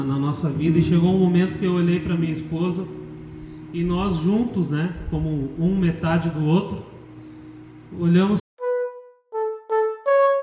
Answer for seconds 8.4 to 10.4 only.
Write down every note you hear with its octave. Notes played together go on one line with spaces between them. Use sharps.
B4
A4
A4
C#5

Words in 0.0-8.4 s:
na, nossa vida. E chegou um momento que eu olhei para minha esposa e nós juntos, né, como um metade do outro, olhamos